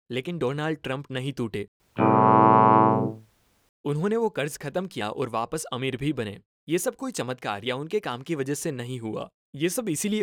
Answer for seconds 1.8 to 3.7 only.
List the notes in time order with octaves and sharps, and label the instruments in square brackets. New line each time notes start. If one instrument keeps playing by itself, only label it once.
[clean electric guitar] C2 [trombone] A2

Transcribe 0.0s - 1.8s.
लेकिन डोनाल्ड ट्रंप नहीं टूटे।